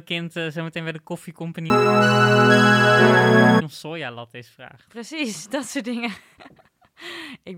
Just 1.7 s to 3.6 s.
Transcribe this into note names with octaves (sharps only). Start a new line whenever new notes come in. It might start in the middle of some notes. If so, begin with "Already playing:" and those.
Already playing: B2 G#3 E6
F#6
G#6
B2 F#3 A3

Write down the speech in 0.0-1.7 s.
kind eh, zometeen bij de koffiecompany